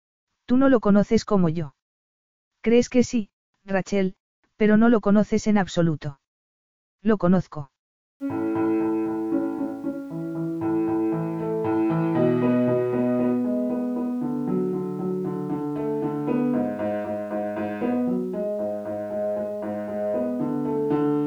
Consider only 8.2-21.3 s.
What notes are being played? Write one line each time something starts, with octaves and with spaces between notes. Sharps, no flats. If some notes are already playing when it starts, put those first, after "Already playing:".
Already playing: C#4
A2
A2
A2
A2
C#4
C#4
C#4
E3
E3
A2
A2
E3
A3
A2
E3
B2
B3
B2
B3
B3
G#3
B3
B3
D3
F#3
D3
F#3
D3
D3
A3
D3
B3
G#2
G#2
G#2
G#2
G#2
B3
F#3
G#3
G#2
G#2
G#3
G#3
G#2
G#3
B3
D3
A3
D3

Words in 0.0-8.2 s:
Tú no lo conoces como yo. Crees que sí, Rachel, pero no lo conoces en absoluto. Lo conozco.